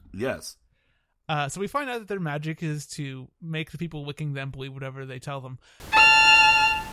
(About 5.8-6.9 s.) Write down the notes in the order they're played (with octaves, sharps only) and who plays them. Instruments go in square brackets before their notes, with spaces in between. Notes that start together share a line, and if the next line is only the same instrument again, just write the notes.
[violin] A5 F6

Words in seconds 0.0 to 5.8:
Yes. Uh, so we find out that their magic is to make the people licking them believe whatever they tell them.